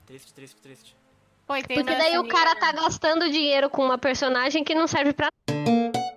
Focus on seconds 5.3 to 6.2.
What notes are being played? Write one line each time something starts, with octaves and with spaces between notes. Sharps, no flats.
D3
A#3
F#5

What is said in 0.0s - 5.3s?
Triste, triste, triste. Porque da daí o cara tá gastando dinheiro com uma personagem que não serve pra